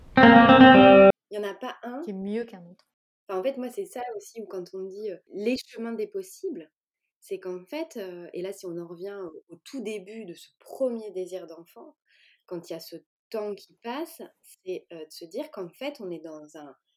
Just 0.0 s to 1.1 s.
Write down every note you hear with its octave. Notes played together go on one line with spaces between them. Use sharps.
C4
A#3
A#3
C4
C4
G3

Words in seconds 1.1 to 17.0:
Il n'y en a pas un qui est mieux qu'un autre. Enfin, en fait, moi, c'est ça aussi, où quand on dit les chemins des possibles, c'est qu'en fait, et là, si on en revient au, tout début de ce premier désir d'enfant, quand il y a ce temps qui passe, c'est de se dire qu'en fait, on est dans un,